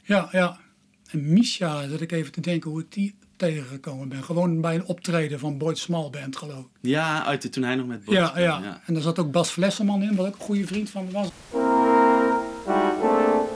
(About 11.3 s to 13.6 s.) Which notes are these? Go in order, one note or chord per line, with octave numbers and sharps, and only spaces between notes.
A#3 C4 E4 A#4
G3 G#3 D#4 E4 F#4 G4
A3 A#3 C4 D4 G#4 A4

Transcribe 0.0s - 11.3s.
Ja, ja. En Misha, zat ik even te denken hoe ik die tegengekomen ben. Gewoon bij een optreden van Boyd Small Band, geloof ik. Ja, uit de, toen hij nog met Bob Ja, ja, ja. En daar zat ook Bas Flesserman in, wat ook een goede vriend van me was